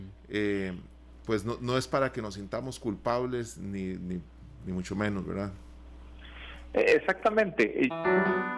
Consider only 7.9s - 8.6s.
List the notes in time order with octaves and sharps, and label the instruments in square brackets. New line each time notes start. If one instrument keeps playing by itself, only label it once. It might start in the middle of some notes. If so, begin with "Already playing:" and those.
Already playing: [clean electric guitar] E3
[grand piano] F#3 [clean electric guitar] D4
[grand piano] G3
[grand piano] F#3 [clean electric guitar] B3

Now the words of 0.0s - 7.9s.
eh, pues no, no, es para que nos sintamos culpables ni, ni, mucho menos, ¿verdad? Eh, exactamente.